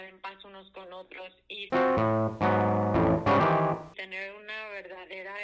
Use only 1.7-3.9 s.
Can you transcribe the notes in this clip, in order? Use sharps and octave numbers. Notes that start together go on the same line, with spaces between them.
C4 F4 F#4 C5
A2
G#2 F#3 B3
A1 F2 A2
G#2 C#3 G3 C#4 D4 F#4
D#3 E3 G4 C5